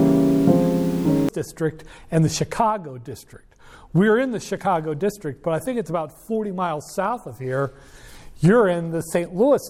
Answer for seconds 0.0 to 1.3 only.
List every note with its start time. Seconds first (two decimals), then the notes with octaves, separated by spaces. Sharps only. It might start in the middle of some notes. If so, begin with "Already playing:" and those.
Already playing: C#3 E3 G3 A#3 C#4
0.47 F3 G#3 C4
1.05 D#3 G#3 C#4